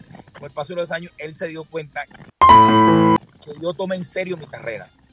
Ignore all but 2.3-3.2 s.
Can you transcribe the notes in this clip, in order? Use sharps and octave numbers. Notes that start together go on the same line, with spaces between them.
C6
A2 B5
A2
E3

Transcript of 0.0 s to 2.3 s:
con el paso de los años, él se dio cuenta